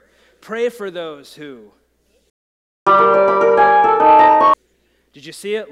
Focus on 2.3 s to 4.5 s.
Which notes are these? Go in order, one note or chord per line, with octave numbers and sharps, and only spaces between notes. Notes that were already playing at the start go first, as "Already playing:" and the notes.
G3
A#4
D5
B5
A#4
G#5
A4
D#4
A#5
C#6